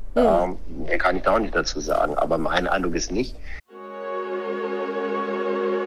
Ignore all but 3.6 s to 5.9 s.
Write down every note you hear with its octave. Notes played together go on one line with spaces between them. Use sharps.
G#3 C#4 F#4 A#4 C#5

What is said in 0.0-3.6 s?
Mhm. Ähm, mehr kann ich da auch nicht dazu sagen. Aber mein Eindruck ist nicht,